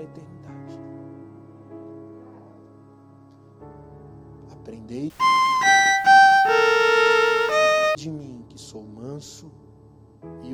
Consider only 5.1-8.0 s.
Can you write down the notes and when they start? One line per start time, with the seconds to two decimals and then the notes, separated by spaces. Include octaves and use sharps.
5.21 C6
5.63 G5 B6
6.06 G5
6.47 A4 A#4
7.51 D#5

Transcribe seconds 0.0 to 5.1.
a eternidade. Aprendei